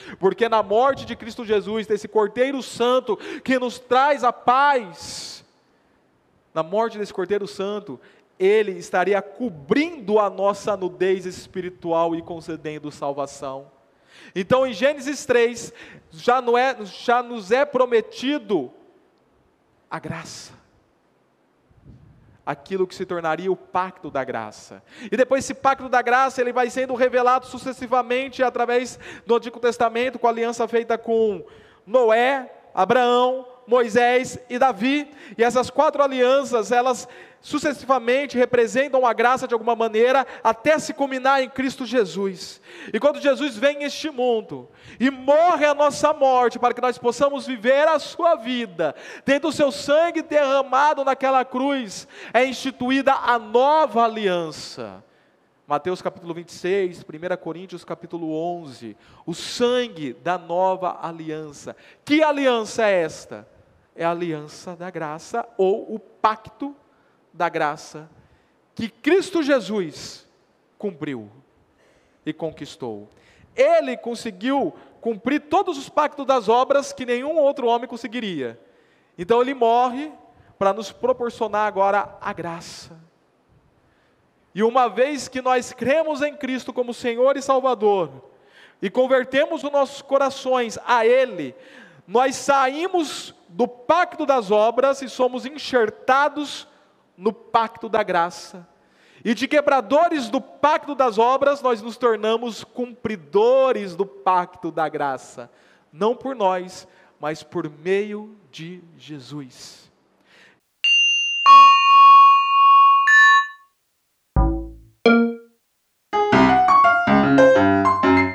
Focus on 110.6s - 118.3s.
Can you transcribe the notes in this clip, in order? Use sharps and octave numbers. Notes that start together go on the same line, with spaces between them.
F7
C#6
A6
A1
A#3
G#4
C2
F#5
C#6
F5
C#2
C#3
C5
G2
C6
F#2
C7